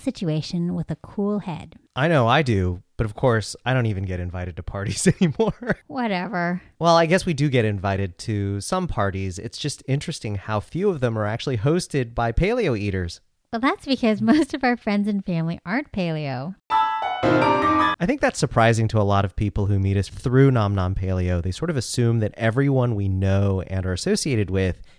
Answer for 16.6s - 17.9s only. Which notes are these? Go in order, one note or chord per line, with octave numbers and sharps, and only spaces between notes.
A5 B5 E6 G#6
F#5
B2 D#3 C4 E4 F4
C3 D4 A#5 D7
F2 D#4 D6 A#6
B5 D#6 G#6 A6